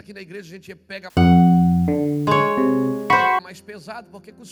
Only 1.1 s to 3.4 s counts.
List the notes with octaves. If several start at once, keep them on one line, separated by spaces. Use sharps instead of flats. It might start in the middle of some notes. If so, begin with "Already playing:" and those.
F2 F#5
D3
G#3 C#5
C3
F#4 C5 B5 C#6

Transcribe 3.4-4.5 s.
mais pesado, porque com os